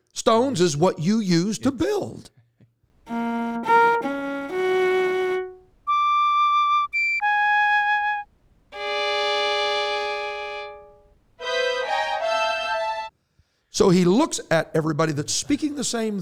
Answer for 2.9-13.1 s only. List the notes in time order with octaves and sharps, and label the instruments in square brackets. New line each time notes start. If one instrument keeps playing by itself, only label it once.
[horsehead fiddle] A#3
A#4
C#4
F#4
[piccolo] D6
D7
G#5
[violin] G#4 D5
[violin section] B4 C5 E5 D#6 G6 B6
C#5 D#5 G5 G#5 A#5
E5 F5 A5 E6 G6
E5 A5